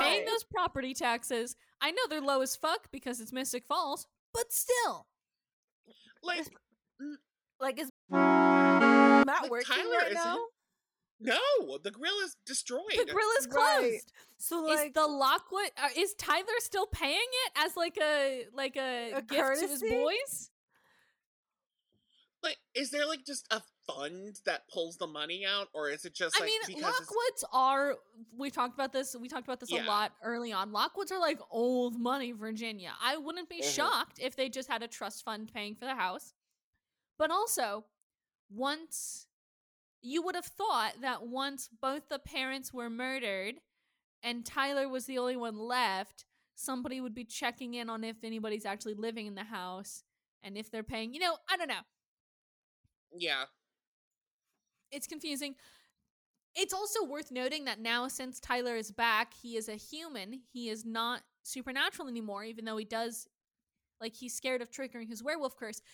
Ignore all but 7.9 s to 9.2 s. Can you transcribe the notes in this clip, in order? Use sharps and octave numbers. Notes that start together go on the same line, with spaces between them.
F#3 C#4 E4
A#3 C#4 G#4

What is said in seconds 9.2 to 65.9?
Matt Like, working Tyler right now? no, the grill is destroyed. The grill is Right. closed. So, is like, the Lockwood uh, is Tyler still paying it as like a like a, A gift to his boys? Like, is there like just a fund that pulls the money out, or is it just I mean, Lockwoods are. We talked about this. We talked about this a lot early on. Lockwoods are like old money, Virginia. I wouldn't be Mhm. shocked if they just had a trust fund paying for the house. But also, once you would have thought that once both the parents were murdered and Tyler was the only one left, somebody would be checking in on if anybody's actually living in the house and if they're paying. You know, I don't know. Yeah, it's confusing. It's also worth noting that now, since Tyler is back, he is a human. He is not supernatural anymore, even though he does, like, he's scared of triggering his werewolf curse.